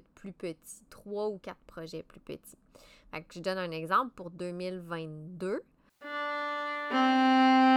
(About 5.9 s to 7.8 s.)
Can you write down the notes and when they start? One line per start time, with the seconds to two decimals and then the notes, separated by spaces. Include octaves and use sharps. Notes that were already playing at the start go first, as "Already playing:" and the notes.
6.04 D4
6.91 C4